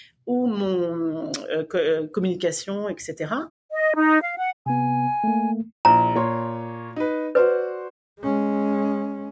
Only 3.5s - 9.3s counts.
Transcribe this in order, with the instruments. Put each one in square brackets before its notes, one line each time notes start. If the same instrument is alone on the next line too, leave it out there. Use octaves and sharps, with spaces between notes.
[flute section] D#5
D#4
F5
F#5
[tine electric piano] C3 B3 [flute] G#5
[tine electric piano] A3 A#3
[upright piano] A#1 E4 [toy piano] A#5
[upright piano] A#2 C#5 C6
D#4 B4
[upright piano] F#4 C5 D5 [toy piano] B4
[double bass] G#3 C#4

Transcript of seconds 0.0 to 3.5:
ou mon euh, euh, communication, etc.,